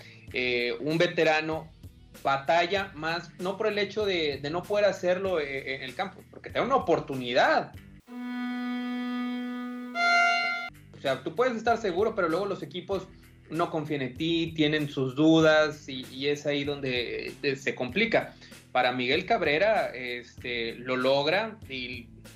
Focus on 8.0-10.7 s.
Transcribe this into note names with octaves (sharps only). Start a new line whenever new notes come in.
B3
F5 F#5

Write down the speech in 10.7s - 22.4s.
O sea, tú puedes estar seguro, pero luego los equipos no confían en ti, tienen sus dudas y, es ahí donde eh, se complica. Para Miguel Cabrera este, lo logra y